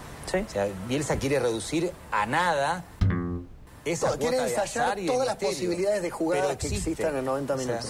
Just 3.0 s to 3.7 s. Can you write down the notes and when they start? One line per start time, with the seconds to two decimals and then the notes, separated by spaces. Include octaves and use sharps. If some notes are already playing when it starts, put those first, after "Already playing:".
3.01 G2
3.10 F2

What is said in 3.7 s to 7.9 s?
esa No, quiere cuota de ensayar azar y de todas las misterio. posibilidades de jugadas que existan en 90 O sea, minutos.